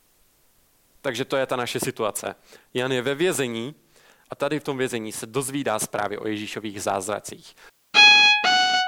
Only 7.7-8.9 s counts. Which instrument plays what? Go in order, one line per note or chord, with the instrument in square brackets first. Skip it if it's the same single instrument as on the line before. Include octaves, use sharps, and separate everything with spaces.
[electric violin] G#5
F#5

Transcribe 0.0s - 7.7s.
Takže to je ta naše situace. Jan je ve vězení a tady v tom vězení se dozvídá zprávy o Ježíšových zázracích.